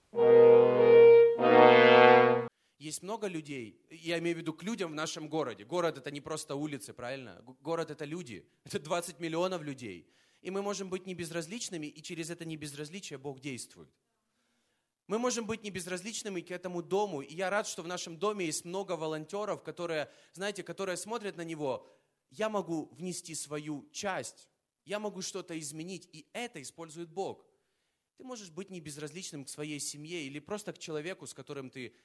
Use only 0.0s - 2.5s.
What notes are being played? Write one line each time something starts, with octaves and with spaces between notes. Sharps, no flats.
B2 G#3 A#4
A#4
B2 A#3 D#4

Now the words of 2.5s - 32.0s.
Есть много людей, я имею в виду к людям в нашем городе. Город это не просто улицы, правильно? Город это люди, это 20 миллионов людей. И мы можем быть небезразличными, и через это небезразличие Бог действует. Мы можем быть небезразличными к этому дому. И я рад, что в нашем доме есть много волонтеров, которые, знаете, которые смотрят на него. Я могу внести свою часть, я могу что-то изменить, и это использует Бог. Ты можешь быть не безразличным к своей семье или просто к человеку, с которым ты